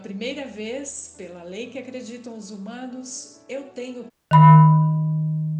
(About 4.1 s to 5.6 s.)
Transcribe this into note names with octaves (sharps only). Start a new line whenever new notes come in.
D#3 B5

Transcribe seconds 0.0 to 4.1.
primeira vez, pela lei que acreditam os humanos, eu tenho